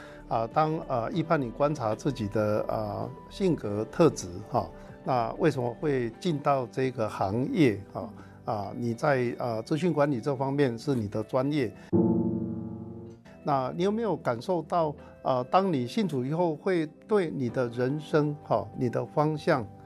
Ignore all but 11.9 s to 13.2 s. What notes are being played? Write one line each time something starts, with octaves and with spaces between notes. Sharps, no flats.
F#2 A#2 E3 F3 A3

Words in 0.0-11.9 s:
啊，当啊一般你观察自己的啊性格特质哈，那为什么会进到这个行业啊？啊，你在啊资讯管理这方面是你的专业。